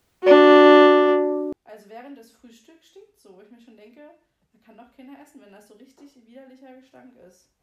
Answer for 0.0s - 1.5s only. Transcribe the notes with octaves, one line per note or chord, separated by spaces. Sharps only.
D4 F#4